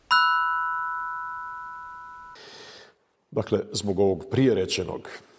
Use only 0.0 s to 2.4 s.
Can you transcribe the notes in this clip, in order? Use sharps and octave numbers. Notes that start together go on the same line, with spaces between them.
B5 E6 F#6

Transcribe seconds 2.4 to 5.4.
Dakle, zbog ovog prije rečenog,